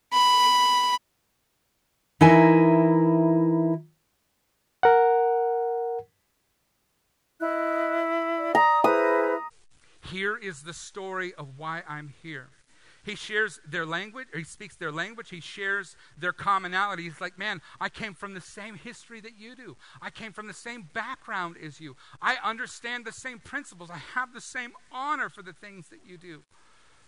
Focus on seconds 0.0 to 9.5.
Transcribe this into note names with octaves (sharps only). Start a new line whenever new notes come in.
B5
E3 D#4 E4 A#4 G#5
A#4 F#5
E4 D#5 F#6
D5
A#5 D#6
E4 G#4 B4 C5 D#6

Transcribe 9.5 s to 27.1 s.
Here is the story of why I'm here. He shares their language, he speaks their language, he shares their commonality. He's like, man, I came from the same history that you do. I came from the same background as you. I understand the same principles. I have the same honor for the things that you do.